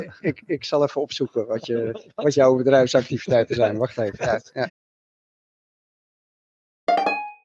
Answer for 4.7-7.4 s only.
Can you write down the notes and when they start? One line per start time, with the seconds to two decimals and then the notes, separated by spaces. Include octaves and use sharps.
6.88 F5
6.97 G5
7.06 G#5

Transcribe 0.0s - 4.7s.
Ik, ik, ik, zal even opzoeken wat, je, wat jouw bedrijfsactiviteiten zijn. Wacht even. Ja, ja.